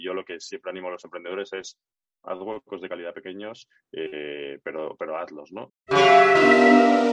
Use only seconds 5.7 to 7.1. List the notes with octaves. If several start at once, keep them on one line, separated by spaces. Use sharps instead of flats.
C#3 F#3 G4 E5
B3 D4 D#4 F4 A#4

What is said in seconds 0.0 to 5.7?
yo lo que siempre animo a los emprendedores es haz huecos de calidad pequeños, eh, pero, pero hazlos, ¿no?